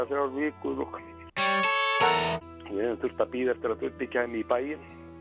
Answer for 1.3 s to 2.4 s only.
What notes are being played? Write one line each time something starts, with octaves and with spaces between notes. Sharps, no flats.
G3 C#5
A4
E2 A4 A#4 F#5 A#5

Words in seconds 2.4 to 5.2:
við hefum þurft að býða eftir að Bubbi kemi í bæin